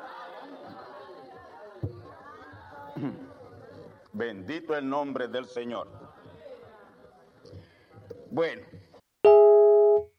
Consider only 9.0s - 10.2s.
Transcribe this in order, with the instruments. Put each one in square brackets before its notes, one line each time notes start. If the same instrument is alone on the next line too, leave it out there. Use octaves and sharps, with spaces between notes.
[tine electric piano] G#4 E5 G#5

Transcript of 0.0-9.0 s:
Bendito el nombre del Señor. Bueno,